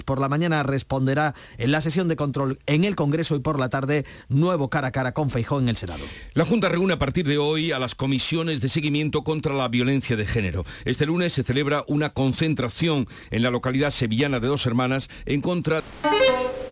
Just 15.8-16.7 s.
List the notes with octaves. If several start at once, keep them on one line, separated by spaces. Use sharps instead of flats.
D4
G#4
C5
B3